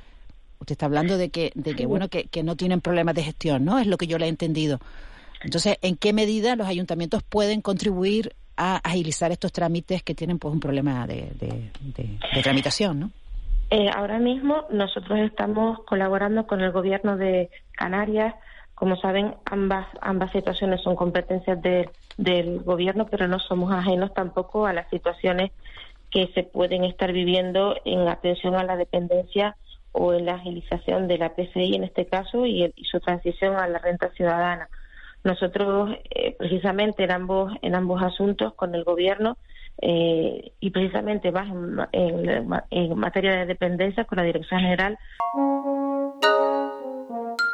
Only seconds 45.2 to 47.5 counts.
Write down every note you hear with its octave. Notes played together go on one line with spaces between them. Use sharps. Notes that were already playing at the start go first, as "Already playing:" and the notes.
Already playing: F5 A#5 C#6
C#4
C#4
C#4 G#4 D#5 A#5 D#6 F#6
C4
A#3
F6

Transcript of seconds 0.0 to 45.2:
Usted está hablando de que, de que bueno, que, que no tienen problemas de gestión, ¿no? Es lo que yo le he entendido. Entonces, ¿en qué medida los ayuntamientos pueden contribuir a agilizar estos trámites que tienen pues un problema de, tramitación, ¿no? Eh, ahora mismo nosotros estamos colaborando con el gobierno de Canarias. Como saben, ambas, ambas situaciones son competencias del gobierno, pero no somos ajenos tampoco a las situaciones que se pueden estar viviendo en atención a la dependencia o en la agilización de la PCI en este caso y su transición a la renta ciudadana. Nosotros, eh, precisamente en ambos, en ambos asuntos con el Gobierno eh, y precisamente más en, materia de dependencia con la Dirección General,